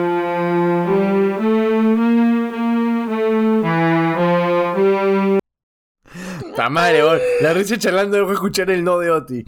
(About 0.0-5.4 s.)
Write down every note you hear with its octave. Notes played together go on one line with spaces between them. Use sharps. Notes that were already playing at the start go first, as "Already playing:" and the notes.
Already playing: F3
G3
A3
A#3
A#3
A3
E3
F3
G3